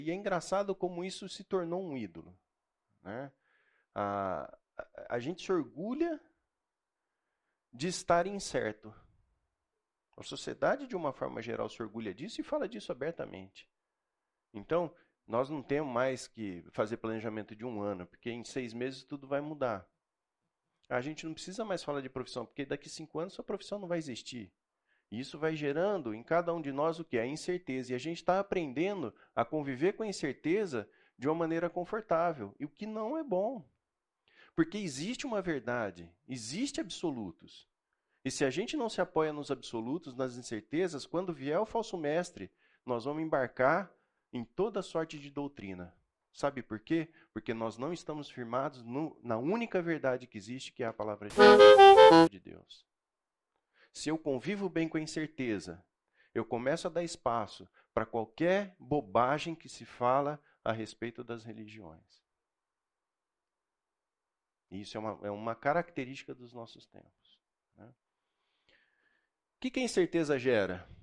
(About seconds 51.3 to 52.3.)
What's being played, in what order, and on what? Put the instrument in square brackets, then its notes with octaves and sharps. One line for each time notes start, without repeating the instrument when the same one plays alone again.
[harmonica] G#3 B3
G#4 C5
G4 G5
A4 C5
E3